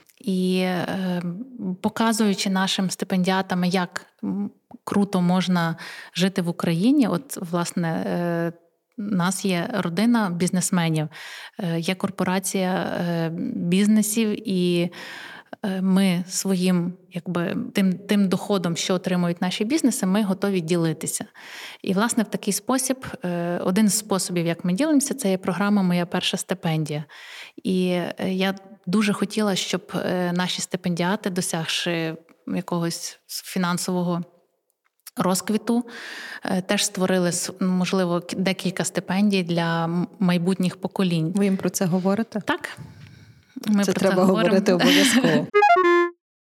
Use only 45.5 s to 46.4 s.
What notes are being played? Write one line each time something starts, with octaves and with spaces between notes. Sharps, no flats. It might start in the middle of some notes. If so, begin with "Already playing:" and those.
G#4
G#5
F5
F#4
F4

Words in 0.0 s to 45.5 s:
І е, показуючи нашим стипендіатам, як круто можна жити в Україні, от власне. Е, у нас є родина бізнесменів, е, є корпорація е, бізнесів, і Е, ми своїм якби тим тим доходом, що отримують наші бізнеси, ми готові ділитися. І, власне, в такий спосіб, е, один з способів, як ми ділимося, це є програма Моя перша стипендія. І е, я дуже хотіла, щоб наші стипендіати, досягши якогось фінансового. Розквіту теж створили можливо декілька стипендій для майбутніх поколінь. Ви їм про це говорите? Так. Ми це треба це говорити обов'язково.